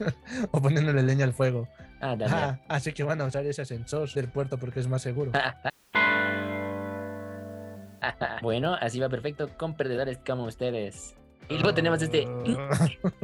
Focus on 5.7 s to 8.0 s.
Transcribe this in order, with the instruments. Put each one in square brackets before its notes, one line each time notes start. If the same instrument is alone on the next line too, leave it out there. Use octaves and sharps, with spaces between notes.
[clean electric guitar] G2 A3 B4 C6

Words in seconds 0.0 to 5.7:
o poniéndole leña al fuego. Ah, también. Ah, así que van a usar ese ascensor del puerto porque es más seguro.